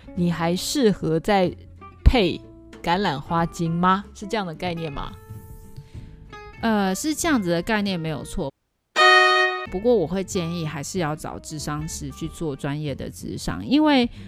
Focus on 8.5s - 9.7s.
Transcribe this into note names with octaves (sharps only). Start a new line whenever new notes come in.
F#4 D#5